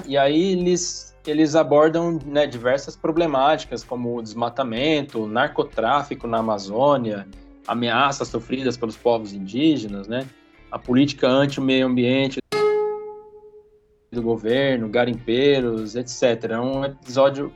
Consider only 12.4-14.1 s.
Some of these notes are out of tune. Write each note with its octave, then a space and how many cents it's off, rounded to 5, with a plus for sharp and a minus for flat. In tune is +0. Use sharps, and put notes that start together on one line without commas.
G#4 +30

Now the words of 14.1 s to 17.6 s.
do governo, garimpeiros, etc. É um episódio,